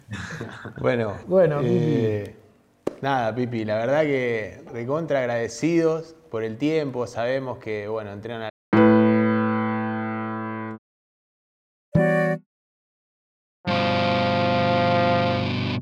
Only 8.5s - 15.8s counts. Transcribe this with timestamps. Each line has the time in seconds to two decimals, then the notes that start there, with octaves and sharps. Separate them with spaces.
8.73 A2 B4
11.95 E3 G3 B3 F#4 C#5 D5
13.67 G2 B2 F3